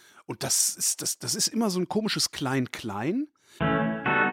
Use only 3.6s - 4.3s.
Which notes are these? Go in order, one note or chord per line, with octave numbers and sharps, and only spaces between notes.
E3 A3 C#4
G3 B3 D#4 F#4 A4